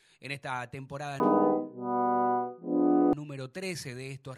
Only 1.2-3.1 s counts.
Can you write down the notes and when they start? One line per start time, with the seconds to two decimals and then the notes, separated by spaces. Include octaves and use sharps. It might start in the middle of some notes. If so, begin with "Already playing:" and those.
Already playing: G2 D#3 G#3 B3
1.71 B2 G3 B3
2.60 F3 G#3 B3 D4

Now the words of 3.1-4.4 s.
número 13 de estos